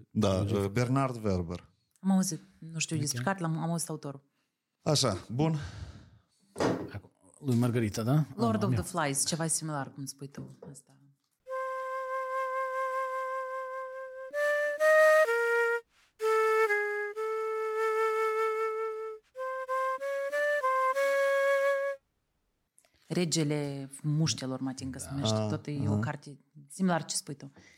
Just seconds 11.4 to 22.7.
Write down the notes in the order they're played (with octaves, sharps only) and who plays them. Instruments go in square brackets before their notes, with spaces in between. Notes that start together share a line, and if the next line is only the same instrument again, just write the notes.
[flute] C5
D5
D#5
A#4
A4
G#4
A4
C5
C5
C#5
D5
C5
C#5